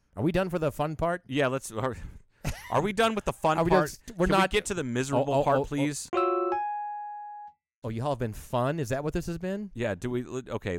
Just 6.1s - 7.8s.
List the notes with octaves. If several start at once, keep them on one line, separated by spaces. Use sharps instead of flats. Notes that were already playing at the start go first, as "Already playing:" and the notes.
F4 F#4 C#5 E6
G#5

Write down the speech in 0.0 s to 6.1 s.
Are we done for the fun part? Yeah, let's. Are, are we done with the fun we part? just- we're Can we not- get to the miserable oh, oh, part, oh, oh, please.